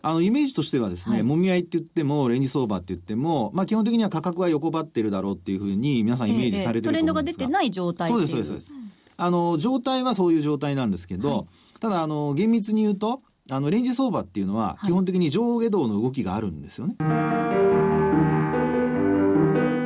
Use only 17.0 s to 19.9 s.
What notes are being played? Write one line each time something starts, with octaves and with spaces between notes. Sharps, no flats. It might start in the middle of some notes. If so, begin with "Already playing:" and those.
Already playing: D#3
A#3
A#3
G3
D#2
D#2
D#3
D#2
B3
B3
G2
G3
D#3
B3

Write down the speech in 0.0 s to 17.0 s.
あの、イメージとしてはですね、はい、もみ合いって言っても、レンジ相場って言っても、まあ基本的には価格は横ばってるだろうっていうふうに皆さんイメージされてると思うんですが、えー、トレンドが出てない状態そうです、そうです、そうです。あの、状態はそういう状態なんですけど、はい、ただ、あの、厳密に言うと、あの、レンジ相場っていうのは、基本的に上下動の動きがあるんですよね。